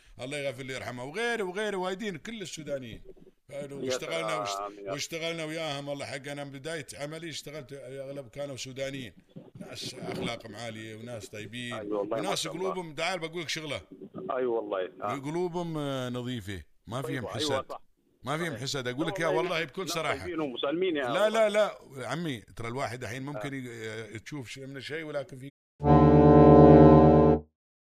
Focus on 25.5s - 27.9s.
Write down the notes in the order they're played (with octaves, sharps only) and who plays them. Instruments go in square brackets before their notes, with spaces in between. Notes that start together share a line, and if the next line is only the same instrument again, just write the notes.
[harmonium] D#2 D3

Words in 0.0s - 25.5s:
الله يغفر له ويرحمه. وغيره وغيره وايدين كل السودانيين. واشتغلنا. واشتغلنا وياهم. الله حق أنا من بداية عملي اشتغلت أغلب كانوا سودانيين. ناس اخلاقهم عالية وناس طيبين أيوة والله وناس. قلوبهم تعال بقول لك شغلة أي والله آه. قلوبهم آه، نظيفة ما فيهم أيوة، حسد أيوة صح. ما فيهم صحيح. حسد أقول لك يا والله والله بكل صراحة يا لا لا لا عمي ترى الواحد الحين ممكن ي- تشوف شيء من الشيء ولكن في